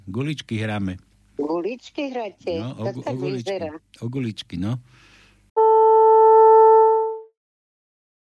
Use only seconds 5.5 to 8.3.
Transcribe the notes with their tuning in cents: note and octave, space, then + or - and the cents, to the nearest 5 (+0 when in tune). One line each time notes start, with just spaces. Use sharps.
A4 +10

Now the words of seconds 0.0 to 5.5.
guličky hráme. Guličky hráte? No, o, o, guličky, o guličky, no.